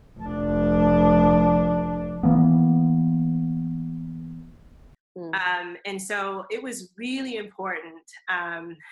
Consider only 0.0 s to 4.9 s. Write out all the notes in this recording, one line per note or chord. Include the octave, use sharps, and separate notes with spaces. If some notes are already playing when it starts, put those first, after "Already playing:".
F1 D4
E3 A#3 B3